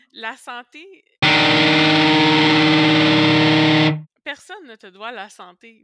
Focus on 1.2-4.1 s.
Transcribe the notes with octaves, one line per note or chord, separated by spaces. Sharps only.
D#3 D4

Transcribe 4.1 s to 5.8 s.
personne ne te doit la santé.